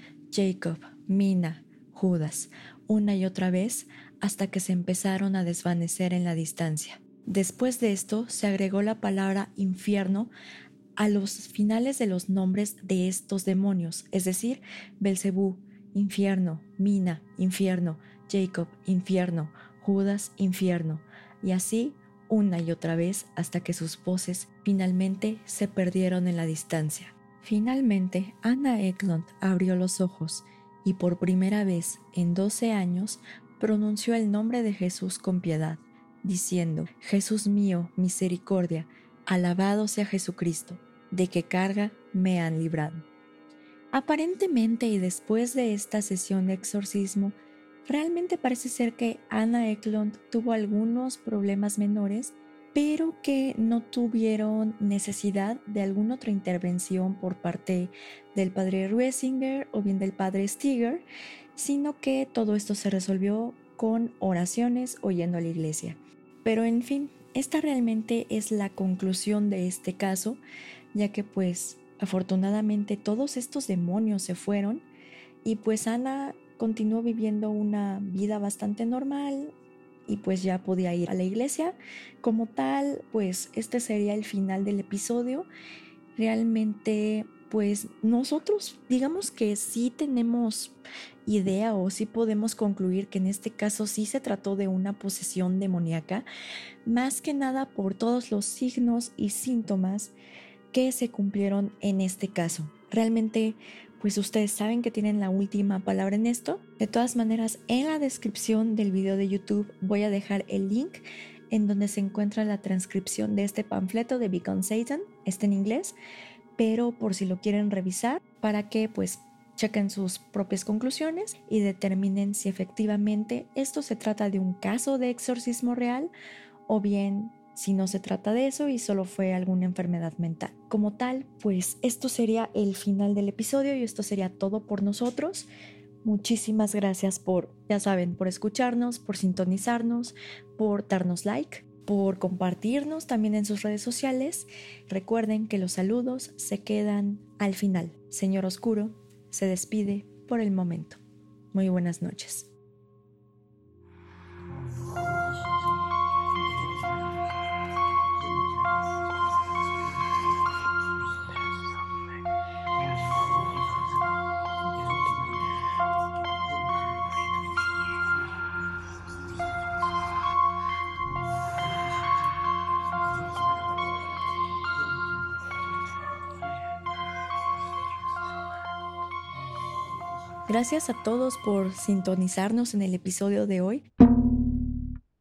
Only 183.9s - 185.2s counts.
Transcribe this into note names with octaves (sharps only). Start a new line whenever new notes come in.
D1 F2 A#3 B3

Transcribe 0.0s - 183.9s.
Jacob, Mina, Judas. Una y otra vez hasta que se empezaron a desvanecer en la distancia. Después de esto se agregó la palabra infierno a los finales de los nombres de estos demonios, es decir, Belcebú, infierno, Mina, infierno, Jacob, infierno, Judas, infierno, y así una y otra vez hasta que sus voces finalmente se perdieron en la distancia. Finalmente, Anna Eklund abrió los ojos y por primera vez en 12 años pronunció el nombre de Jesús con piedad, diciendo, Jesús mío, misericordia, alabado sea Jesucristo, de qué carga me han librado. Aparentemente y después de esta sesión de exorcismo, realmente parece ser que Anna Eklund tuvo algunos problemas menores, pero que no tuvieron necesidad de alguna otra intervención por parte del padre Ruesinger o bien del padre Stiger, sino que todo esto se resolvió con oraciones o yendo a la iglesia. Pero en fin, esta realmente es la conclusión de este caso, ya que pues afortunadamente todos estos demonios se fueron y pues Ana continuó viviendo una vida bastante normal y pues ya podía ir a la iglesia. Como tal, pues este sería el final del episodio. Realmente pues nosotros digamos que sí tenemos idea o sí podemos concluir que en este caso sí se trató de una posesión demoníaca, más que nada por todos los signos y síntomas que se cumplieron en este caso. Realmente, pues ustedes saben que tienen la última palabra en esto. De todas maneras, en la descripción del video de YouTube voy a dejar el link en donde se encuentra la transcripción de este panfleto de Become Satan, está en inglés, pero por si lo quieren revisar, para que pues chequen sus propias conclusiones y determinen si efectivamente esto se trata de un caso de exorcismo real o bien si no se trata de eso y solo fue alguna enfermedad mental. Como tal, pues esto sería el final del episodio y esto sería todo por nosotros. Muchísimas gracias por, ya saben, por escucharnos, por sintonizarnos, por darnos like por compartirnos también en sus redes sociales. Recuerden que los saludos se quedan al final. Señor Oscuro se despide por el momento. Muy buenas noches. Gracias a todos por sintonizarnos en el episodio de hoy.